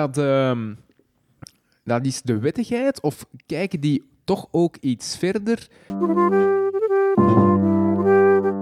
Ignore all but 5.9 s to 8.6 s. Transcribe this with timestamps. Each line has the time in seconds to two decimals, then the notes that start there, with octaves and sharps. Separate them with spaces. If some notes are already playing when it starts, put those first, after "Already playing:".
Already playing: G2
6.00 F4
6.07 E4
6.15 F4
6.30 G4
6.73 G4
6.80 A4
6.89 G4
7.16 G2 F4
7.27 A2
7.37 G2
7.61 E4
7.97 F4
8.04 G4
8.43 G4